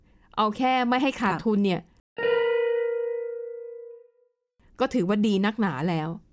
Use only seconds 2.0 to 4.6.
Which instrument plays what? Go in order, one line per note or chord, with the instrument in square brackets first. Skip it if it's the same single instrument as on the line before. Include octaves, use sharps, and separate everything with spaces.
[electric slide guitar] A#4 B4